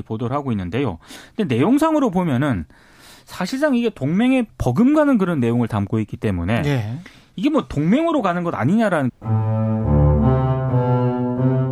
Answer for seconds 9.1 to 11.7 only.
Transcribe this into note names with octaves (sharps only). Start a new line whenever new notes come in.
A2
D2
C3
B2
C3